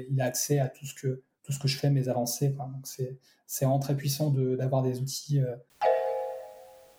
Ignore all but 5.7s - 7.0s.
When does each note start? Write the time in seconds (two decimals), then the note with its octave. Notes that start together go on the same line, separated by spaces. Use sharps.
5.81 A#4 C5 D#5 E5 F#5 G#5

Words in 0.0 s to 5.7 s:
Il a accès à tout ce que, tout ce que je fais, mes avancées. Donc c'est, c'est vraiment très puissant d'avoir des outils